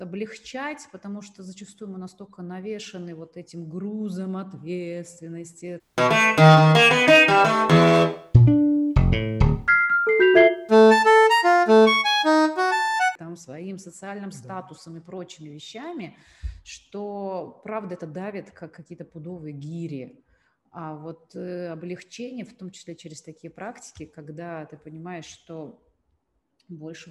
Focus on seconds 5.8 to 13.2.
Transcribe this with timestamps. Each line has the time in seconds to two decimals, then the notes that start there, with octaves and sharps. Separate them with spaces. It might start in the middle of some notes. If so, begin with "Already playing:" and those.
5.98 B2
6.10 A3
6.38 D#3
6.57 D#3
6.75 A#3
6.91 B3
7.08 D#4
7.28 G3
7.45 A3
7.69 E2
8.34 A#2
8.47 D4
8.96 F1
9.12 A2
9.40 D1
9.68 F6 G#6 B6 C7
9.90 F6
10.07 A4 C7
10.19 F#4 G6 B6 F7
10.34 F4 A4 E5 G#6 C7 G7
10.71 A3
10.90 A5
11.05 A4
11.30 A#5
11.44 F4
11.68 A3
11.86 C#6
12.05 G#5
12.25 D#4
12.57 F#4
12.72 A5
13.00 F#5